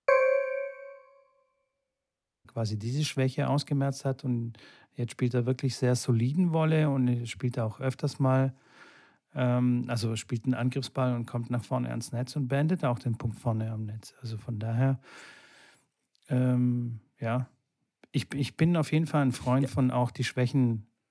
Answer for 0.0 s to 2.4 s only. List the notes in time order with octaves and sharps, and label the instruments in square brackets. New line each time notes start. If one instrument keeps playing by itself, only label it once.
[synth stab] C5 C#5 C#7 D7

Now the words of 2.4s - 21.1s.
quasi diese Schwäche ausgemerzt hat. Und jetzt spielt er wirklich sehr soliden Wolle und spielt auch öfters mal, ähm, also spielt einen Angriffsball und kommt nach vorne ans Netz und beendet auch den Punkt vorne am Netz. Also von daher, ähm, ja, ich, ich bin auf jeden Fall ein Freund ja. von auch die Schwächen